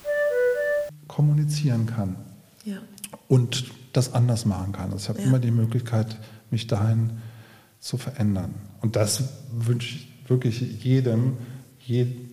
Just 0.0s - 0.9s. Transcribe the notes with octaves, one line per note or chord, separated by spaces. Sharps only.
D5
B4
D5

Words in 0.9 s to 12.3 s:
kommunizieren kann Ja. und das anders machen kann. Also ich habe Ja. immer die Möglichkeit, mich dahin zu verändern. Und das wünsche ich wirklich jedem, je,